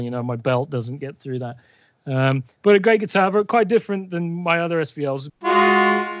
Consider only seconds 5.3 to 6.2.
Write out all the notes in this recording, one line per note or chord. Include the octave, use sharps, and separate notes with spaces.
G#3 F4 F#4